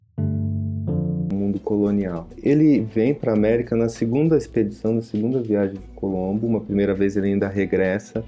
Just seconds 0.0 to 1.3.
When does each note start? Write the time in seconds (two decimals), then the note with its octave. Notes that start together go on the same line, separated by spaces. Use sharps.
0.18 G2 D3 A3
0.88 F2 D3 F3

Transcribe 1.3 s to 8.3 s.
mundo colonial. Ele vem para a América na segunda expedição, na segunda viagem de Colombo. Uma primeira vez ele ainda regressa.